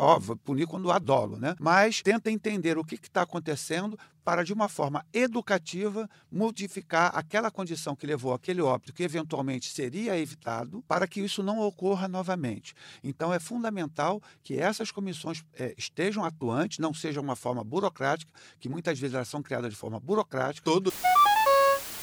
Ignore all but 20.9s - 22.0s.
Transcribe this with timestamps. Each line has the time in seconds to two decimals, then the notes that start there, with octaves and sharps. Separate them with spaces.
21.05 F#5
21.15 D6
21.25 G#5
21.36 A5
21.46 C#5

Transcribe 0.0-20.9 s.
Óbvio, punir quando há dolo, né? Mas tenta entender o que está acontecendo para, de uma forma educativa, modificar aquela condição que levou aquele óbito que eventualmente seria evitado para que isso não ocorra novamente. Então, é fundamental que essas comissões é, estejam atuantes, não seja uma forma burocrática, que muitas vezes elas são criadas de forma burocrática. Toda